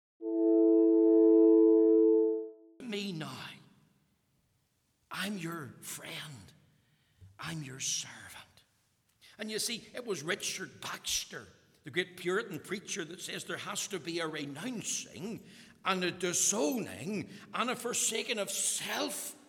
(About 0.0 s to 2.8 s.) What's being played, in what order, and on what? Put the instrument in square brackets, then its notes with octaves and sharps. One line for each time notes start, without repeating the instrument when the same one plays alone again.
[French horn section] E4 A4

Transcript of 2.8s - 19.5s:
me now. I'm your friend, I'm your servant. And you see, it was Richard Baxter, the great Puritan preacher, that says there has to be a renouncing and a disowning and a forsaking of self